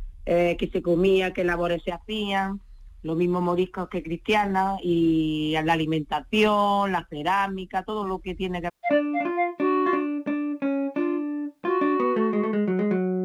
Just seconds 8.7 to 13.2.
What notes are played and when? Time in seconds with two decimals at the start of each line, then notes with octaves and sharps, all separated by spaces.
8.83 F5
8.90 D4 D5
9.13 F5
9.20 D4
9.25 F4
9.36 F5
9.59 D4 F#4
9.86 F4
9.93 D4
10.27 D4
10.62 C#4
10.96 D4 F4
11.65 F4 F#4
11.81 D4
12.00 B3
12.16 A3
12.33 G#3
12.43 A3
12.53 G#3
12.68 F#3
12.79 G#3
12.91 F#3